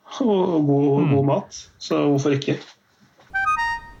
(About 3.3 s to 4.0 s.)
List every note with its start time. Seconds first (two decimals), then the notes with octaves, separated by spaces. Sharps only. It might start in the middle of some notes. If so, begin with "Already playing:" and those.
3.35 G5
3.46 D#6
3.58 A#5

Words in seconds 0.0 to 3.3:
og god, mm. god, mat, så hvorfor ikke?